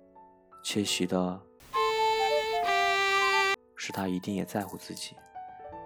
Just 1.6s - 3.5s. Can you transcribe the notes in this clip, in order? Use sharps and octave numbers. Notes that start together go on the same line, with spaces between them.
A4 C6
A5
G5
D5
F5
G4
D6
C6
A5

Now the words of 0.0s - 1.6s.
窃喜的